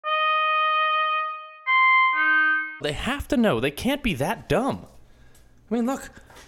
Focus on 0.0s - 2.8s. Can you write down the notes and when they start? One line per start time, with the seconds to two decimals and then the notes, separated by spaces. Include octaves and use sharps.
0.06 D#5
1.67 C6
2.15 D#4